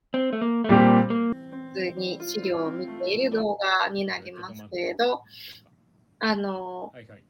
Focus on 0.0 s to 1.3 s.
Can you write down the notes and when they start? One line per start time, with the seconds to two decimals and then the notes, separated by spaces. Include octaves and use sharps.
0.14 C4
0.33 A3
0.42 A#3
0.64 A3
0.69 A#2 G3 A#3 C4 G4
1.10 A#3